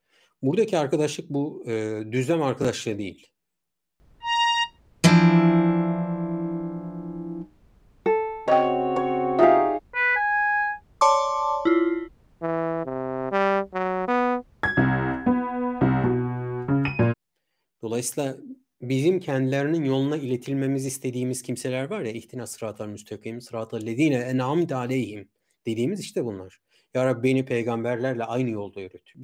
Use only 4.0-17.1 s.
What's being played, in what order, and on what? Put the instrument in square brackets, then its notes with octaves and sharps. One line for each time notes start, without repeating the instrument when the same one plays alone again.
[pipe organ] A#5
[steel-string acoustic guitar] E3 F3 D4 E4
[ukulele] A4
[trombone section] C#3 C4 F#4 [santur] C#5 [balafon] D#5 G5
[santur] C#5
[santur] D#4 G#4 F5 [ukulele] F4 G4 [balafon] E5
[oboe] B4
G#5
[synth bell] C#5 D5 A5 C6 D6
E4 F4
[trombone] E3
C3
G3
F#3
B3
[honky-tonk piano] G#6
C2
B3
C2
B2
C#3
D#7
A#2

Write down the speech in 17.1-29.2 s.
Dolayısıyla bizim kendilerinin yoluna iletilmemizi istediğimiz kimseler var ya ihtina sıratal müstakim sıratal lezine en'amde aleyhim dediğimiz işte bunlar. Ya Rabbi beni peygamberlerle aynı yolda yürüt.